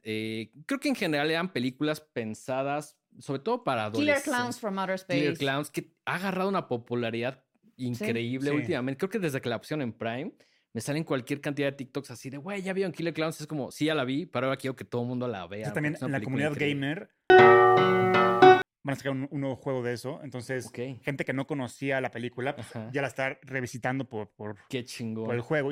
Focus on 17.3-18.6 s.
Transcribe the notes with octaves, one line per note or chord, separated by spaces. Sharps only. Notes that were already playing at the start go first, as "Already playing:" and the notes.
Already playing: F#4
A#2
F#3
A#2
F#4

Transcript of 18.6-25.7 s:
van a sacar un, nuevo juego de eso. Entonces, gente que no conocía la película, pues, ya la está revisitando por, por, Qué chingón. por el juego.